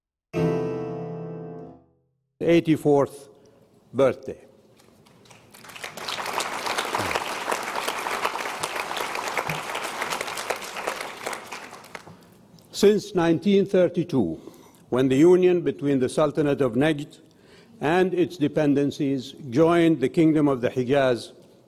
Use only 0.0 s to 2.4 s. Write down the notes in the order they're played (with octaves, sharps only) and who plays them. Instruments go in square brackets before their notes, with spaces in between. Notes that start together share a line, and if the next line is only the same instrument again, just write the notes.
[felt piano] E2 C3 F3 [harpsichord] A3 D#4 E4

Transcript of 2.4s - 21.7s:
84th birthday. Since 1932, when the union between the Sultanate of Najd and its dependencies joined the Kingdom of the Hijaz